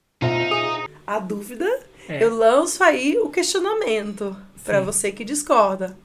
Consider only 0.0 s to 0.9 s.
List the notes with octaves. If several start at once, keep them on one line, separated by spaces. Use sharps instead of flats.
B2 D#4 F4 C5 E5
G#4 D#6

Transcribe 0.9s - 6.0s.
a dúvida, é. eu lanço aí o questionamento para você que discorda.